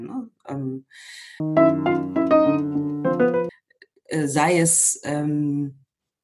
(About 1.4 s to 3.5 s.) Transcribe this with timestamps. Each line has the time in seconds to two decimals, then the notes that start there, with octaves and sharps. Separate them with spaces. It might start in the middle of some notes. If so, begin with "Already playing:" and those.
Already playing: D#3
1.56 F#2 E4 E5
1.86 F#2 F4 F5
2.16 F#2 E4 E5
2.31 D#4 D#5
2.46 D3
2.75 D3
3.05 F3 C4 C5
3.20 B3 B4
3.34 B4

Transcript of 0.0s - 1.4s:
Ne? Ähm,